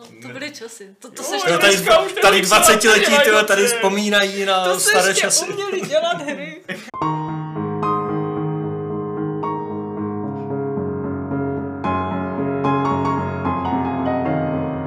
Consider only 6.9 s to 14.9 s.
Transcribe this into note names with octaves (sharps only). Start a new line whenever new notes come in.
C6
D#3 A#5 C#6
D#3
G#2
G#2 C6 D#6
D#3
D#3
G#2
G#2
D#3
D#3 A#5 C#6
G#2
G#2
C#3
C#3
F#2
F#2
C#3
C#3
F#2 G#5 C6
F#2
C#3
C#3 G#5 C6
A#5 C#6
F#2
A#5 C#6
F#2
F2 G#5 C6
F#5 A#5
C3
F5 G#5
F2
D#5 F#5
D#3 C#5 F5
F2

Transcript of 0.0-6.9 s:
No, to byly časy. To, to Jo, se jo, tady, už tady pixel art 20 letí, tyjo, tady vzpomínají na to se staré ještě časy. uměli dělat hry.